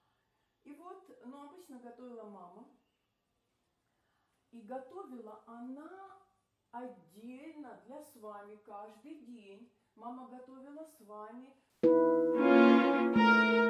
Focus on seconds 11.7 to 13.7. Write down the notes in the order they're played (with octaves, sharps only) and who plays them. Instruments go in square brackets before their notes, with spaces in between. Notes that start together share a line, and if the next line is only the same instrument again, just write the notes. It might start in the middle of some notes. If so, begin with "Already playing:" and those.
[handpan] D#4 E4 B4
[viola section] A#3 C#4 F4
[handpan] A3 [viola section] A#4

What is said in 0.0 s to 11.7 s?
И вот, ну, обычно готовила мама. И готовила она отдельно для с вами каждый день. Мама готовила с вами